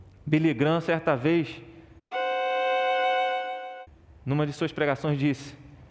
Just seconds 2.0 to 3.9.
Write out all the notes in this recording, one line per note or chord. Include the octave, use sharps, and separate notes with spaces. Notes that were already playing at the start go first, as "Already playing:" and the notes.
C5 F#5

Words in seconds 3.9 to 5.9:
numa de suas pregações, disse: